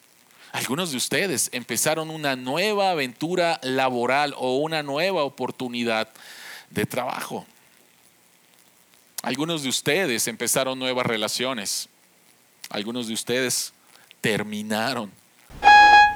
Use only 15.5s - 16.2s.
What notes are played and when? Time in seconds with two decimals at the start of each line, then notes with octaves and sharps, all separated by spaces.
15.65 G#5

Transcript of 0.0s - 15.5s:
Algunos de ustedes empezaron una nueva aventura laboral o una nueva oportunidad de trabajo. Algunos de ustedes empezaron nuevas relaciones. Algunos de ustedes terminaron